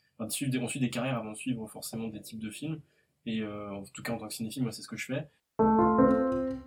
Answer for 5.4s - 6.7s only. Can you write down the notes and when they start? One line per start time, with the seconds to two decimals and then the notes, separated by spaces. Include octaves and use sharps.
5.59 A3
5.79 F4
5.98 C4